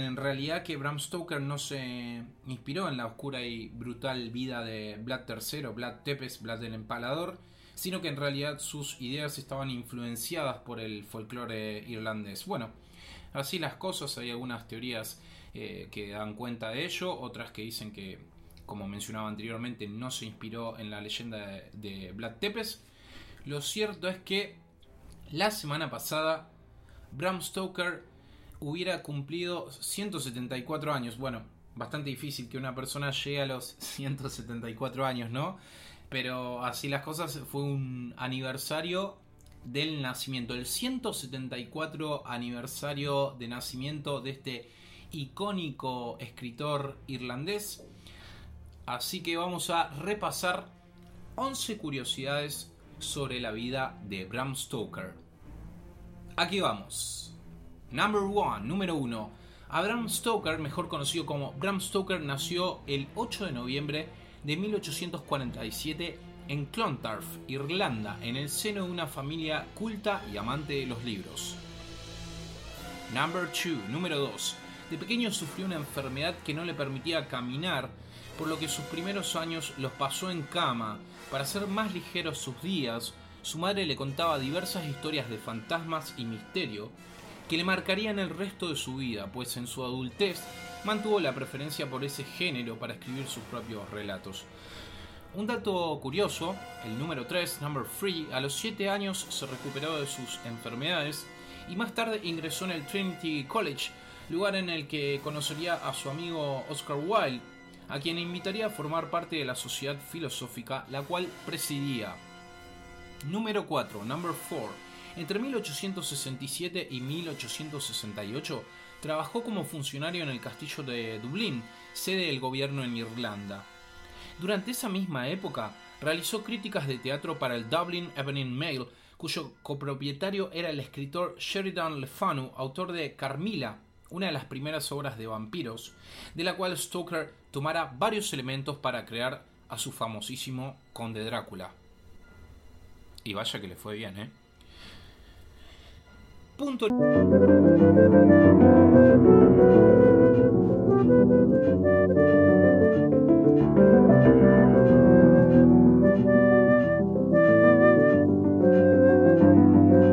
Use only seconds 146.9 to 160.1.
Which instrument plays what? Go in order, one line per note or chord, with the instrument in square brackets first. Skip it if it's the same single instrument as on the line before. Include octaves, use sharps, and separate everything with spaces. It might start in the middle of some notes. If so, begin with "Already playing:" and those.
Already playing: [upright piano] B3
[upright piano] D3 [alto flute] D5
[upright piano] F#2
[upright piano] G3 [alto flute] C5
[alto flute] B4
[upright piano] D4 [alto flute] C5
[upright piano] E3 [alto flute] C5
[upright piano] G2 [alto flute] B4
[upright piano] A3 [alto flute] C5
[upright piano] G2 [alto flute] C5
[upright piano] E3 [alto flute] D5
[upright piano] F#2
[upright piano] B3 [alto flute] C5
[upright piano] E4
[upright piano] B2 [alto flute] C5
[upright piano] C2
[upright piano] F#3 [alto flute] A4
[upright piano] C2
[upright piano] F#3 [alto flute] B4
[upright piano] A2
C4
A2
B2
C2
F#3
C4
[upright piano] B2 [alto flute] G4
[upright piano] E2
[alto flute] B4
[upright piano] G3
[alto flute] B4
[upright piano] C4
[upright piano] D3 [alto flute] C5
[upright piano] F#2
[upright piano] F#3 [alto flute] D5
[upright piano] F#2
[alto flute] C5
[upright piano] D3 [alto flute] D5
[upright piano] G2
F#3
C4
A3
D3
C4
E4
D3
D2
[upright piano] G3 [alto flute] C5
[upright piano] B3
[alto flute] C5
[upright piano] C3 [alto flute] D5
[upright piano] C2
[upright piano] G3 [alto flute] D5
[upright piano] B3
[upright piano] B2 [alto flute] C5
[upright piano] E2
F#3
E2
B2
E2
F#3
B3
[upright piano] G3 [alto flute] D5
[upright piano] B2
[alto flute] D5
[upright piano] B3
F#4
B2
E2
G3
C4
[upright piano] E3 [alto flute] D5
[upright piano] A2
B3
F#4
D3
G2
G3
D4
[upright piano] F#3 [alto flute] C5
[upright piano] G2
C4
F#4
E3
G2
B3
G2
[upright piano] F#3 [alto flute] C5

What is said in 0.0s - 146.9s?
en realidad que Bram Stoker no se inspiró en la oscura y brutal vida de Vlad III, Vlad Tepes, Vlad el Empalador, sino que en realidad sus ideas estaban influenciadas por el folclore irlandés. Bueno, así las cosas, hay algunas teorías eh, que dan cuenta de ello, otras que dicen que, como mencionaba anteriormente, no se inspiró en la leyenda de, de Vlad Tepes. Lo cierto es que la semana pasada Bram Stoker hubiera cumplido 174 años. Bueno, bastante difícil que una persona llegue a los 174 años, ¿no? Pero así las cosas, fue un aniversario del nacimiento, el 174 aniversario de nacimiento de este icónico escritor irlandés. Así que vamos a repasar 11 curiosidades sobre la vida de Bram Stoker. Aquí vamos. Number one, número uno. Abraham Stoker, mejor conocido como Bram Stoker, nació el 8 de noviembre de 1847 en Clontarf, Irlanda, en el seno de una familia culta y amante de los libros. Number 2, número 2. De pequeño sufrió una enfermedad que no le permitía caminar, por lo que sus primeros años los pasó en cama para hacer más ligeros sus días su madre le contaba diversas historias de fantasmas y misterio que le marcarían el resto de su vida, pues en su adultez mantuvo la preferencia por ese género para escribir sus propios relatos. Un dato curioso, el número 3, number 3, a los 7 años se recuperó de sus enfermedades y más tarde ingresó en el Trinity College, lugar en el que conocería a su amigo Oscar Wilde, a quien invitaría a formar parte de la sociedad filosófica, la cual presidía. Número 4, number 4. Entre 1867 y 1868 trabajó como funcionario en el castillo de Dublín, sede del gobierno en Irlanda. Durante esa misma época realizó críticas de teatro para el Dublin Evening Mail, cuyo copropietario era el escritor Sheridan Le Fanu, autor de Carmilla, una de las primeras obras de vampiros, de la cual Stoker tomara varios elementos para crear a su famosísimo Conde Drácula. Y vaya que le fue bien, ¿eh? Punto